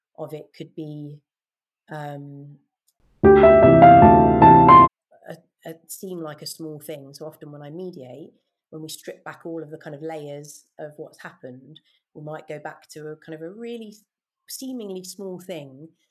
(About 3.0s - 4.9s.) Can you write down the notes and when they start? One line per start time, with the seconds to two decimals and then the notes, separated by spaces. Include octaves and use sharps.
3.23 D2 G4
3.43 E5
3.63 C3 E3 E5
3.82 F5
4.02 D2 A5
4.41 C3 E3 A5
4.68 C6